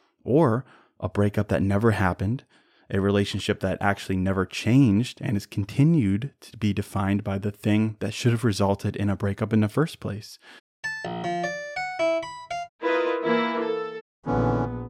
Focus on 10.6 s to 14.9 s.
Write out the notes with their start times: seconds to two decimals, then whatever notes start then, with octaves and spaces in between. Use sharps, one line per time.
10.84 A5
11.05 A#1
11.24 F3
11.44 D5
11.76 F#5
11.99 E4
12.23 B5
12.51 F5
12.82 E4 F4 A#4 B4 D#5
13.23 E3 A#3 E4
13.62 A4
14.26 A#1 D3 E3 B3 C#4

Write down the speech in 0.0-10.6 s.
or a breakup that never happened, a relationship that actually never changed and is continued to be defined by the thing that should have resulted in a breakup in the first place